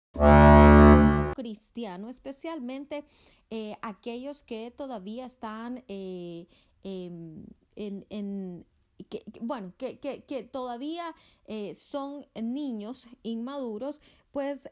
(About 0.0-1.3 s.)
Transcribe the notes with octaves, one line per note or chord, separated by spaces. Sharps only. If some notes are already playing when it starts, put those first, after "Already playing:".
D2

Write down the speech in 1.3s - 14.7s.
cristiano, especialmente eh, aquellos que todavía están eh, em, en, en, que, bueno, que, que, que todavía eh, son niños inmaduros, pues